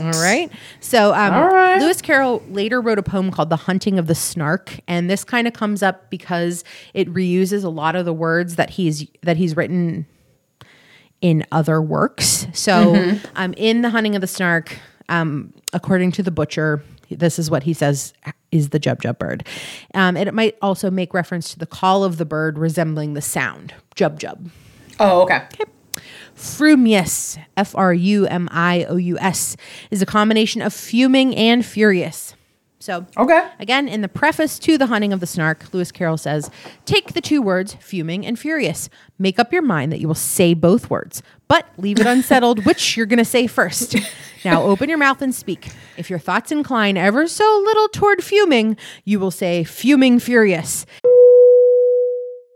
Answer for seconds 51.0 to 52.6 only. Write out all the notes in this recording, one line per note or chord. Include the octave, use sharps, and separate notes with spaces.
B4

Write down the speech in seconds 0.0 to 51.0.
All right. So um, right. Lewis Carroll later wrote a poem called "The Hunting of the Snark," and this kind of comes up because it reuses a lot of the words that he's that he's written in other works. So, Mm-hmm. um, in "The Hunting of the Snark," um, according to the butcher, this is what he says is the jub jub bird. Um, and it might also make reference to the call of the bird resembling the sound jub jub. Oh, okay. Frumious, F R U M I O U S, is a combination of fuming and furious. So, Okay. again, in the preface to The Hunting of the Snark, Lewis Carroll says, Take the two words, fuming and furious. Make up your mind that you will say both words, but leave it unsettled which you're going to say first. Now open your mouth and speak. If your thoughts incline ever so little toward fuming, you will say fuming furious.